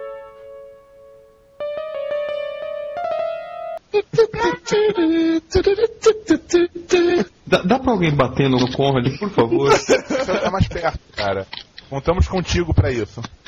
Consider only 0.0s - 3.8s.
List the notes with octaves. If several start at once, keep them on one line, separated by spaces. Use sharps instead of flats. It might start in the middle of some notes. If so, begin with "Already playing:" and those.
Already playing: A4 C#5
D5
D#5
C#5
D5
D5
D#5
F5
E5
D#5
E5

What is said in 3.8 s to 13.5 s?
Dá, dá pra alguém batendo no Conrad, por favor? Você tá mais perto, cara. Contamos contigo pra isso.